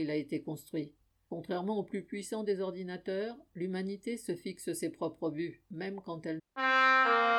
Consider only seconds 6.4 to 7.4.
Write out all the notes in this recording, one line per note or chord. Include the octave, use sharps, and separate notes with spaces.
C4
A#3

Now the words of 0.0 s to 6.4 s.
il a été construit. Contrairement au plus puissant des ordinateurs, l'humanité se fixe ses propres buts, même quand elle